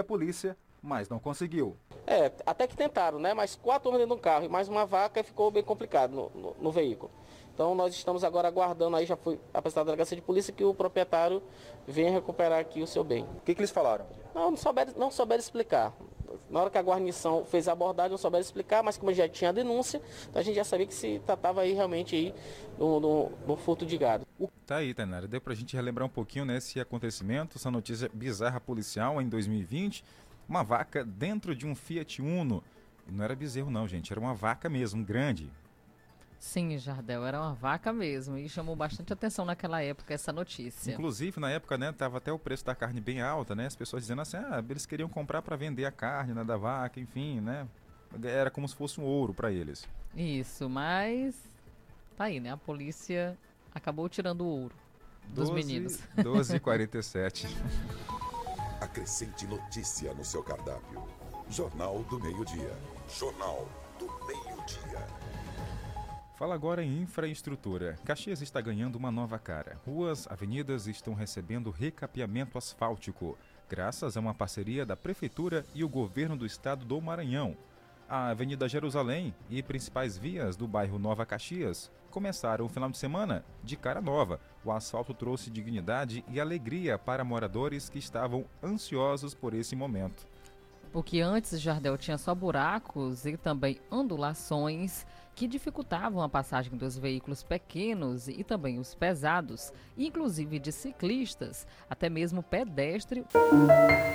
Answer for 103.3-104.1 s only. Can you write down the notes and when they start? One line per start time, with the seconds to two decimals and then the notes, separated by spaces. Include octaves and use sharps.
103.35 A#4
103.51 D3
103.69 E5
103.89 C7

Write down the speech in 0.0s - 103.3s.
polícia, mas não conseguiu. É, até que tentaram, né? Mas quatro homens dentro do carro e mais uma vaca ficou bem complicado no, no- no veículo. Então nós estamos agora aguardando aí, já foi apresentado à delegacia de polícia que o proprietário venha recuperar aqui o seu bem. O que, que eles falaram? Não, não souberam, não souberam explicar. Na hora que a guarnição fez a abordagem, não souberam explicar, mas como já tinha a denúncia, então a gente já sabia que se tratava aí realmente aí no furto de gado. Tá aí, Tainara. Deu pra gente relembrar um pouquinho né, esse acontecimento, essa notícia bizarra policial em 2020. uma vaca dentro de um Fiat Uno. Não era bezerro não, gente, era uma vaca mesmo, grande. Sim, Jardel, era uma vaca mesmo e chamou bastante atenção naquela época essa notícia. Inclusive, na época, né, tava até o preço da carne bem alta, né? As pessoas dizendo assim, ah, eles queriam comprar para vender a carne né, da vaca, enfim, né? Era como se fosse um ouro para eles. Isso, mas tá aí, né? A polícia acabou tirando o ouro dos 12, meninos. 12h47. Acrescente notícia no seu cardápio. Jornal do Meio-Dia. Jornal. Fala agora em infraestrutura. Caxias está ganhando uma nova cara. Ruas, avenidas estão recebendo recapeamento asfáltico, graças a uma parceria da Prefeitura e o governo do estado do Maranhão. A Avenida Jerusalém e principais vias do bairro Nova Caxias começaram o final de semana de cara nova. O asfalto trouxe dignidade e alegria para moradores que estavam ansiosos por esse momento. O que antes Jardel tinha só buracos e também ondulações que dificultavam a passagem dos veículos pequenos e também os pesados, inclusive de ciclistas, até mesmo pedestres